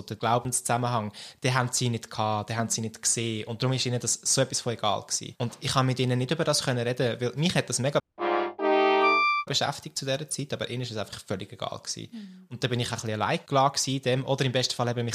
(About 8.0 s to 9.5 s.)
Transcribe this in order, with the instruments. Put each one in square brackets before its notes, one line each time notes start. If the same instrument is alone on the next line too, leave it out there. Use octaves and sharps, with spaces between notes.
[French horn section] G#2 G3 F4
A3 D#4 G4
[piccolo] D6